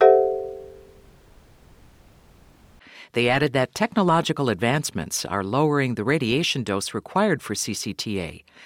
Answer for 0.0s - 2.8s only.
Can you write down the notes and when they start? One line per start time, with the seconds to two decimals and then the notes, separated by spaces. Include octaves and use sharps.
0.01 G4 A4 C5 E5 F#5